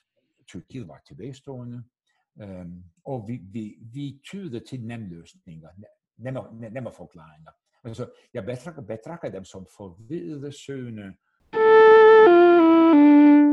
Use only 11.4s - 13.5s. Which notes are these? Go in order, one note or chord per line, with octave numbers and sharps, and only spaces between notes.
A4
F4
E4
D4